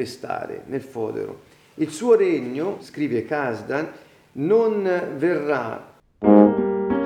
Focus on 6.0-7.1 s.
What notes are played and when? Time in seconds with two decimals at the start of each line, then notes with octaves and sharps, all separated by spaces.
6.24 G#2 G3 A#3
6.46 G3 A#3
6.57 G3 A#3
6.90 A#3 C#4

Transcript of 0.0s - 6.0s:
stare, nel fodero. Il suo regno, scrive Kasdan, non verrà